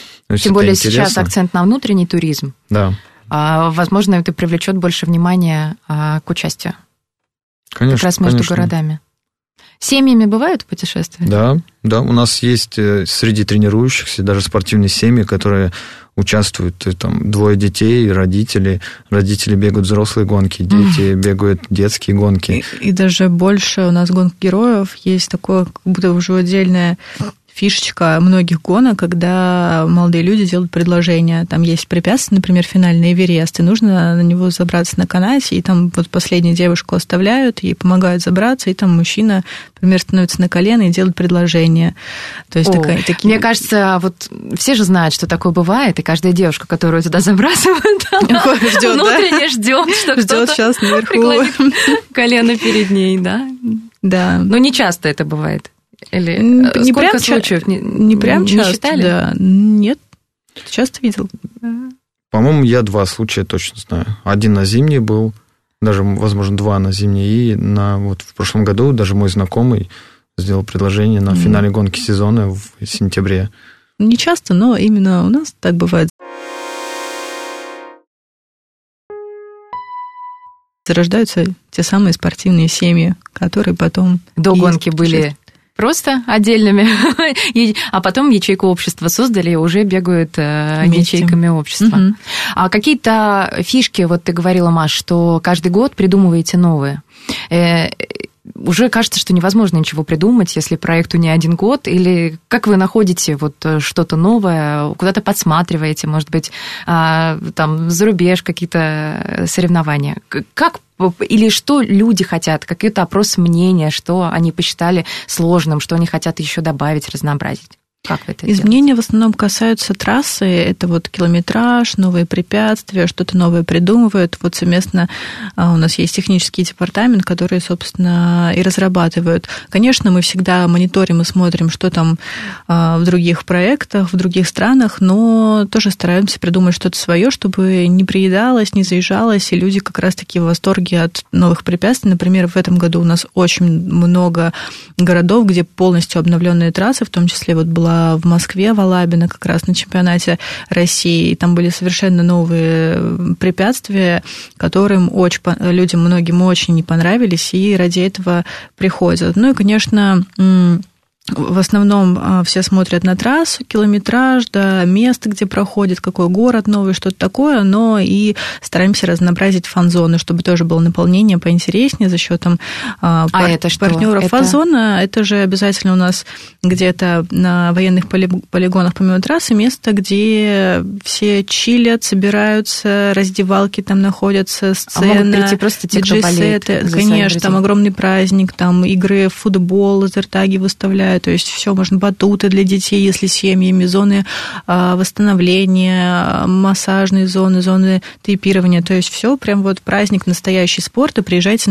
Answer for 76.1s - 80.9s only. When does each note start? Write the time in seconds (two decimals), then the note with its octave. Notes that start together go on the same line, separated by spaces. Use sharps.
76.22 C#4 D#4 F4 F#4 A#4 C5
79.10 G#4
79.73 B5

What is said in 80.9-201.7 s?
Зарождаются те самые спортивные семьи, которые потом... До гонки были просто отдельными, а потом ячейку общества создали и уже бегают э, Вместе. ячейками общества. Угу. А какие-то фишки, вот ты говорила, Маш, что каждый год придумываете новые. Э, уже кажется, что невозможно ничего придумать, если проекту не один год, или как вы находите вот э, что-то новое, куда-то подсматриваете, может быть, а, там, за рубеж какие-то соревнования. Как или что люди хотят, какой-то опрос мнения, что они посчитали сложным, что они хотят еще добавить, разнообразить? Как вы это Изменения в основном касаются трассы. Это вот километраж, новые препятствия, что-то новое придумывают. Вот совместно а, у нас есть технический департамент, который, собственно, и разрабатывают. Конечно, мы всегда мониторим и смотрим, что там а, в других проектах, в других странах, но тоже стараемся придумать что-то свое, чтобы не приедалось, не заезжалось, и люди как раз-таки в восторге от новых препятствий. Например, в этом году у нас очень много городов, где полностью обновленные трассы, в том числе вот была в Москве, в Алабино, как раз на чемпионате России. И там были совершенно новые препятствия, которым очень, людям многим очень не понравились, и ради этого приходят. Ну и, конечно, в основном а, все смотрят на трассу, километраж, да, место, где проходит, какой город новый, что-то такое, но и стараемся разнообразить фан-зоны, чтобы тоже было наполнение поинтереснее за счетом а, а пар- это что? партнеров. Это... Фан-зона это же обязательно у нас где-то на военных полигонах помимо трассы место, где все чилят, собираются, раздевалки там находятся, сцена, а могут прийти просто те, кто болеет Конечно, там огромный праздник, там игры в футбол, лазертаги выставляют то есть все можно батуты для детей, если семьями, зоны а, восстановления, массажные зоны, зоны тейпирования, то есть все прям вот праздник настоящий спорта, приезжайте